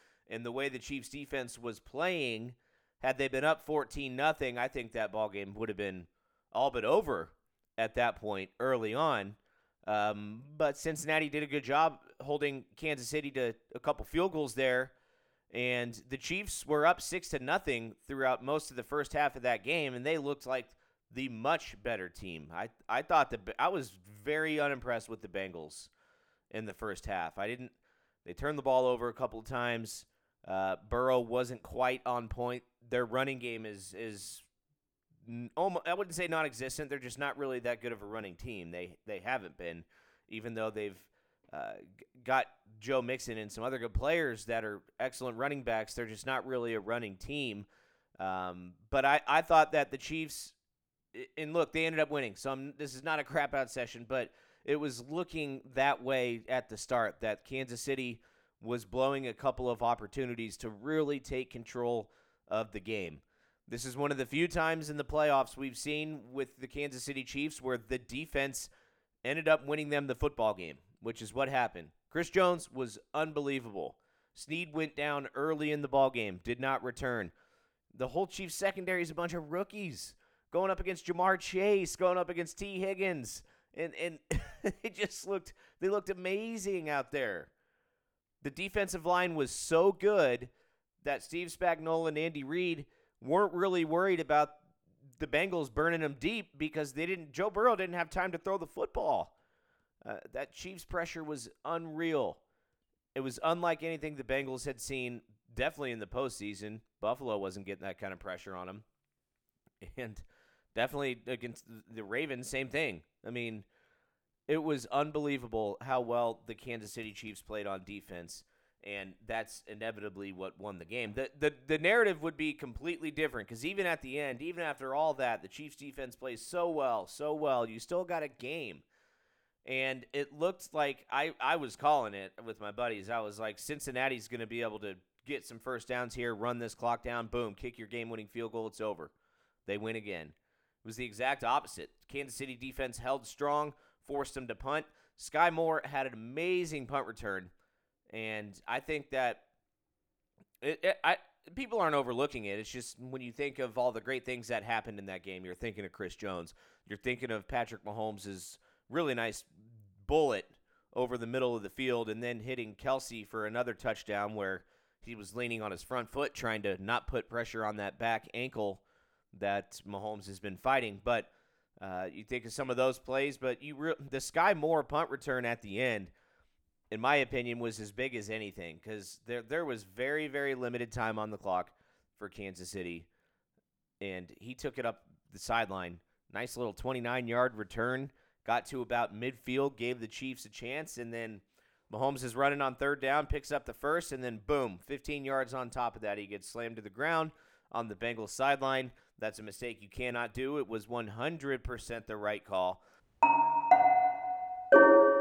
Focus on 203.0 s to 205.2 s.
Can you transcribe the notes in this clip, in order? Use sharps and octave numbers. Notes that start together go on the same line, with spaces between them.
A#5
F#5
E4 G#4 C#5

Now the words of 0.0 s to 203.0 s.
and the way the Chiefs defense was playing, had they been up 14 nothing, I think that ball game would have been all but over at that point early on. Um, but Cincinnati did a good job holding Kansas City to a couple field goals there, and the Chiefs were up six to nothing throughout most of the first half of that game, and they looked like the much better team. I I thought the I was very unimpressed with the Bengals in the first half. I didn't. They turned the ball over a couple of times. Uh, Burrow wasn't quite on point. Their running game is is almost, I wouldn't say non-existent. They're just not really that good of a running team. They they haven't been, even though they've uh, got Joe Mixon and some other good players that are excellent running backs. They're just not really a running team. Um, but I, I thought that the Chiefs, and look, they ended up winning. So I'm, this is not a crap out session, but it was looking that way at the start that Kansas City– was blowing a couple of opportunities to really take control of the game. This is one of the few times in the playoffs we've seen with the Kansas City Chiefs where the defense ended up winning them the football game, which is what happened. Chris Jones was unbelievable. Sneed went down early in the ball game, did not return. The whole Chiefs secondary is a bunch of rookies going up against Ja'Marr Chase, going up against Tee Higgins, and and it just looked they looked amazing out there the defensive line was so good that Steve Spagnuolo and Andy Reid weren't really worried about the Bengals burning them deep because they didn't. Joe Burrow didn't have time to throw the football. Uh, that Chiefs pressure was unreal. It was unlike anything the Bengals had seen, definitely in the postseason. Buffalo wasn't getting that kind of pressure on them, and definitely against the Ravens, same thing. I mean, it was unbelievable how well the Kansas City Chiefs played on defense, and that's inevitably what won the game. The the, the narrative would be completely different because even at the end, even after all that, the Chiefs defense plays so well, so well. You still got a game. And it looked like I, I was calling it with my buddies. I was like, Cincinnati's going to be able to get some first downs here, run this clock down, boom, kick your game winning field goal. It's over. They win again. It was the exact opposite. Kansas City defense held strong, forced him to punt. Sky Moore had an amazing punt return, and I think that it, it, I people aren't overlooking it. It's just when you think of all the great things that happened in that game, you're thinking of Chris Jones. You're thinking of Patrick Mahomes' really nice bullet over the middle of the field and then hitting Kelce for another touchdown where he was leaning on his front foot trying to not put pressure on that back ankle that Mahomes has been fighting. But uh, you think of some of those plays, but you re- the Sky Moore punt return at the end, in my opinion, was as big as anything because there there was very very limited time on the clock for Kansas City, and he took it up the sideline. Nice little 29 yard return, got to about midfield, gave the Chiefs a chance, and then Mahomes is running on third down, picks up the first, and then boom, 15 yards on top of that, he gets slammed to the ground on the Bengals sideline. That's a mistake you cannot do. It was 100% the right call.